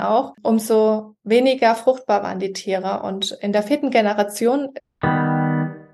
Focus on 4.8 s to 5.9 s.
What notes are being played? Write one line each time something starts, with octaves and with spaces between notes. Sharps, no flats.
D#3 G3 B3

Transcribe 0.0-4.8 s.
auch, umso weniger fruchtbar waren die Tiere. Und in der vierten Generation